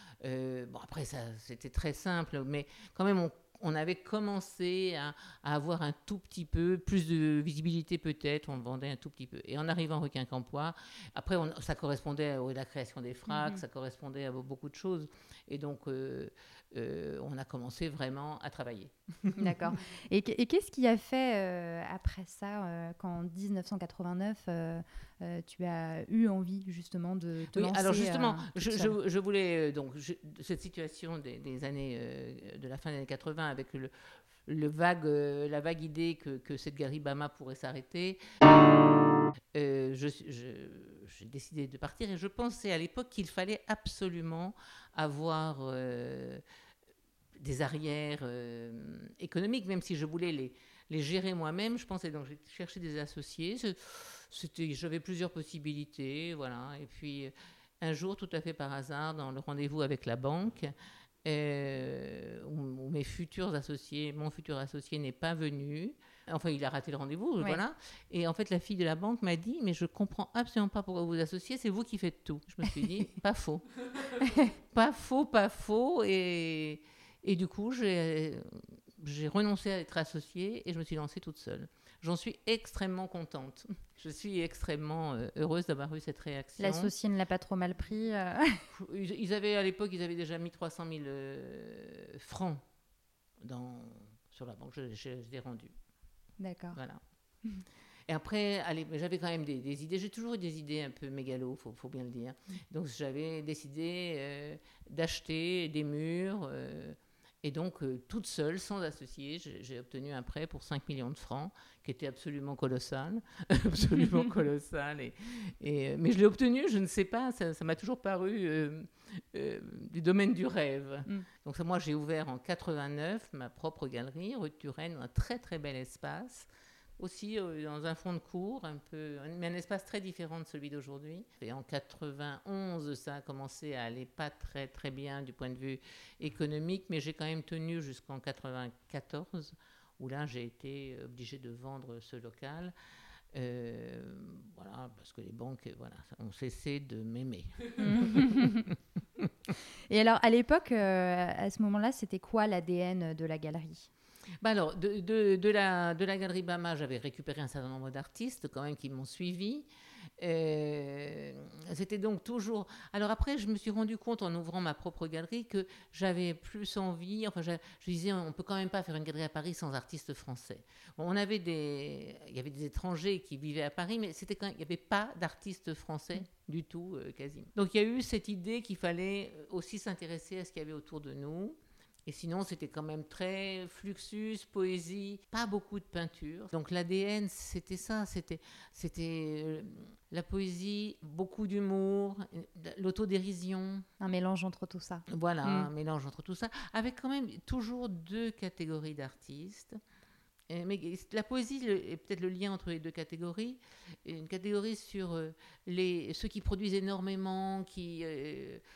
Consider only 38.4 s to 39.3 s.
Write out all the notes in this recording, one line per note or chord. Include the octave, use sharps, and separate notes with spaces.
A#2 D3 G3 D#4 F#4